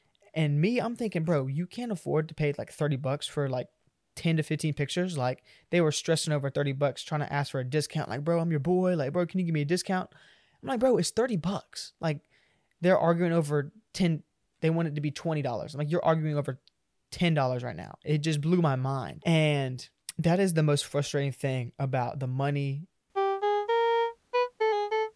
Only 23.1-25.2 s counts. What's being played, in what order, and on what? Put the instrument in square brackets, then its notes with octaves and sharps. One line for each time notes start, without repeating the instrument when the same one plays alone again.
[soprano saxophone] G4
G#4
A#4
B4
A4
G#4
A4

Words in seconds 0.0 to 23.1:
And me, I'm thinking, bro, you can't afford to pay like 30 bucks for like 10 to 15 pictures. Like they were stressing over 30 bucks trying to ask for a discount. Like, bro, I'm your boy. Like, bro, can you give me a discount? I'm like, bro, it's 30 bucks. Like they're arguing over 10 they want it to be $20. I'm like, you're arguing over $10 right now. It just blew my mind. And that is the most frustrating thing about the money